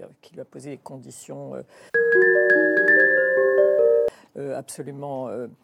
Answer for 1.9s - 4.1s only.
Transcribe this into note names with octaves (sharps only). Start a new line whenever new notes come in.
A#4 G#6
F#4 G#6
A6
D5
G#6
D#4
G4 G#6
A6
C5 G#6
C5
G4
D5
A#4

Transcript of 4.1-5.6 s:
euh, absolument